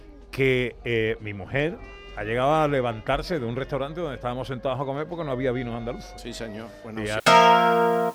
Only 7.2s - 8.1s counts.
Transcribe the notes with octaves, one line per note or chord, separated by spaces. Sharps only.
F3 A#3 A#4 E5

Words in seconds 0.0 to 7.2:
que eh, mi mujer ha llegado a levantarse de un restaurante donde estábamos sentados a comer porque no había vino andaluz. Sí, señor. Y